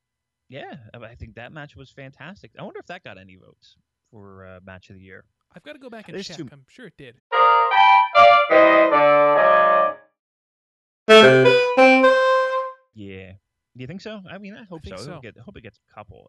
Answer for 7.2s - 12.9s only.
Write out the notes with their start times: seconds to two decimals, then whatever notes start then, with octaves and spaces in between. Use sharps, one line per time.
7.33 G#4 A#4 C5 D5 F5 A#5
7.71 G5 A5 B5
8.15 D5 F5
8.50 E3 G3 C5 D#5
8.91 D3 A4 D5
9.35 G#2 C#3 F#3 D5 D#5 G#5
11.09 A3
11.22 C3
11.45 B4
11.78 C4
12.04 C5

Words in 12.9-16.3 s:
Yeah. Do you think so? I mean, I hope think so. I hope, it I hope it gets a couple.